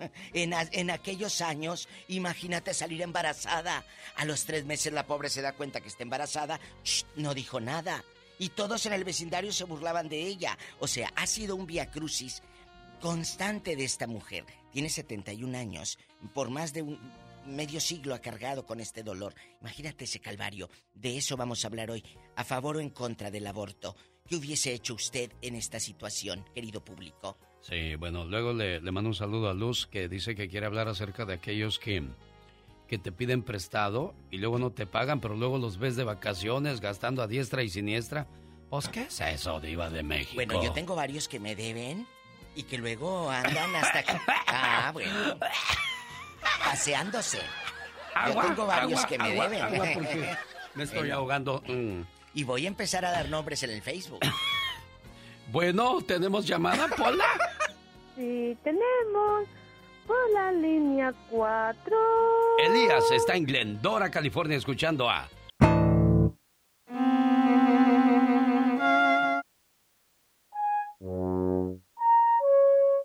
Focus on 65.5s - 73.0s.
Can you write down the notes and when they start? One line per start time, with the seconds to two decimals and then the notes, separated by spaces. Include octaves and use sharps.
65.62 D2 A2 D3 E3 D#5 A5
66.91 B3 C4
68.80 C#4 F5
70.54 G#5
71.03 F#2
71.99 A#5
72.41 C#5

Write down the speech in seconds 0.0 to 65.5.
en, a- en aquellos años, imagínate salir embarazada. A los tres meses la pobre se da cuenta que está embarazada, ¡Shh! no dijo nada. Y todos en el vecindario se burlaban de ella. O sea, ha sido un via crucis constante de esta mujer. Tiene 71 años. Por más de un medio siglo ha cargado con este dolor. Imagínate ese calvario. De eso vamos a hablar hoy. A favor o en contra del aborto. ¿Qué hubiese hecho usted en esta situación, querido público? Sí, bueno, luego le, le mando un saludo a Luz que dice que quiere hablar acerca de aquellos que, que te piden prestado y luego no te pagan, pero luego los ves de vacaciones gastando a diestra y siniestra. Pues, ¿qué es eso, Diva de México? Bueno, yo tengo varios que me deben y que luego andan hasta que... Ah, bueno. Paseándose. Agua, yo tengo varios agua, que me agua, deben. agua, porque me estoy Bueno, ahogando. Mm. Y voy a empezar a dar nombres en el Facebook. Bueno, ¿tenemos llamada, Pola? Sí, tenemos por la línea 4. Elías está en Glendora, California, escuchando a